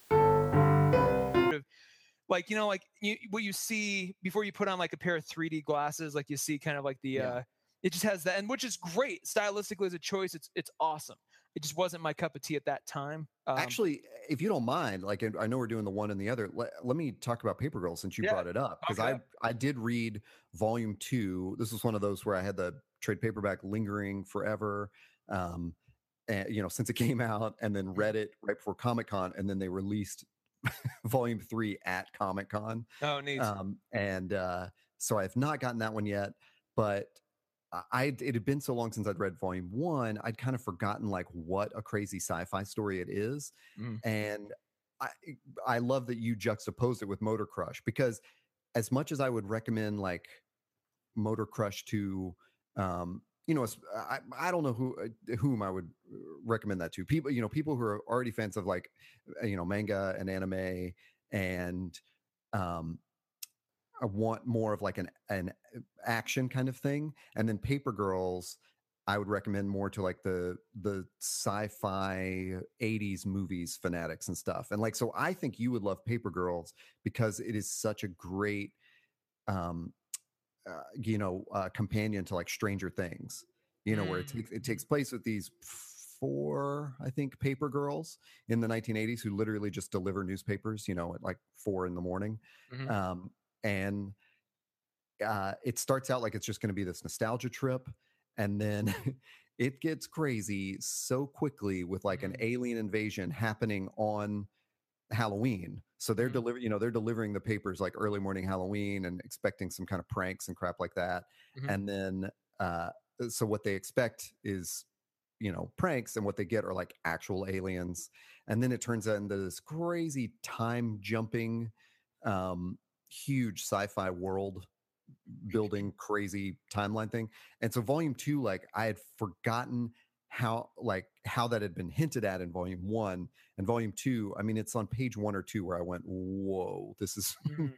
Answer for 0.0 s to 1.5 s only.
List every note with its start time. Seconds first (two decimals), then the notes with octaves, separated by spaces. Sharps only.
0.11 G1 A4
0.53 G2 D3
0.93 C2 B4
1.34 C3 F4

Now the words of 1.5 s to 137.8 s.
of like you know like you, what you see before you put on like a pair of 3D glasses, like you see kind of like the. Yeah. uh It just has that, and which is great stylistically as a choice. It's it's awesome. It just wasn't my cup of tea at that time. Um, Actually, if you don't mind, like I know we're doing the one and the other. Let, let me talk about Paper Girl since you Yeah. brought it up because Okay. I I did read volume two. This was one of those where I had the trade paperback lingering forever, um, and you know since it came out, and then read it right before Comic Con, and then they released volume three at Comic Con. oh, neat. um, and uh, so I have not gotten that one yet. But I- it had been so long since I'd read Volume One, I'd kind of forgotten like what a crazy sci-fi story it is, Mm. and I I love that you juxtaposed it with Motor Crush because as much as I would recommend like Motor Crush to um you know, I, I don't know who uh, whom I would recommend that to. People, you know, people who are already fans of like, uh, you know, manga and anime, and um, I want more of like an an action kind of thing. And then Paper Girls, I would recommend more to like the the sci-fi 80s movies fanatics and stuff. And like, so I think you would love Paper Girls because it is such a great um uh, you know uh, companion to like stranger things you know where it Mm. takes it takes place with these four i think paper girls in the 1980s who literally just deliver newspapers you know at like four in the morning Mhm. um and uh it starts out like it's just going to be this nostalgia trip and then it gets crazy so quickly with like an Mhm. alien invasion happening on Halloween. So they're Mhm. delivering, you know, they're delivering the papers like early morning Halloween and expecting some kind of pranks and crap like that. Mhm. And then uh so what they expect is you know pranks and what they get are like actual aliens and then it turns out into this crazy time jumping um huge sci-fi world building crazy timeline thing and so volume two like i had forgotten how like how that had been hinted at in volume one and volume two i mean it's on page one or two where i went whoa this is Mhm.